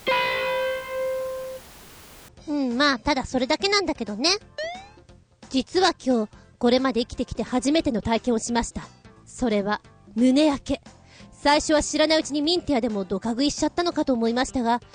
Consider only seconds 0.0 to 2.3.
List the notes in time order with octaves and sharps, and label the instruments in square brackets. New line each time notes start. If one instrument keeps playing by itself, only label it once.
[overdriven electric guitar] C5 B5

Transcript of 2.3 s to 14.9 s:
うん、まあ、ただそれだけなんだけどね。実は今日、これまで生きてきて初めての体験をしました。それは、胸焼け。最初は知らないうちにミンティアでもドカ食いしちゃったのかと思いましたが、